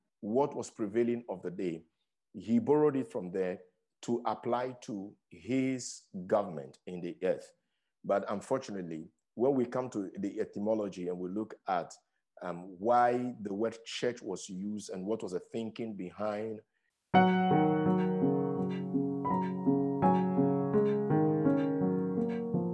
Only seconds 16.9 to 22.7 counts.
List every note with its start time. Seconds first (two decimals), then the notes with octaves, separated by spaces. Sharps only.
17.14 F#3 F#5
17.51 D#3
17.86 F#3
18.22 C#3
18.57 F#3
18.93 C#3
19.25 B5
19.30 F#3 A#5
19.66 C#3
20.02 F#3 G#5
20.37 C#3
20.73 G#3
21.10 D#3
21.45 C#4
21.81 F#3
22.17 A#3
22.54 F3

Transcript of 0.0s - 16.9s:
what was prevailing of the day. He borrowed it from there to apply to his government in the earth. But unfortunately, when we come to the etymology and we look at um, why the word church was used and what was the thinking behind